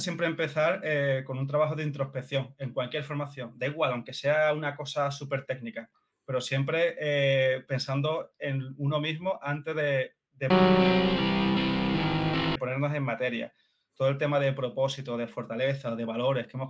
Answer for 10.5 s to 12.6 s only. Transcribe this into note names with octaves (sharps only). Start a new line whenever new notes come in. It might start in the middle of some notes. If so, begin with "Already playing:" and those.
Already playing: D#3 F#3 G3
C4
E3 G3
C4
D#3
C4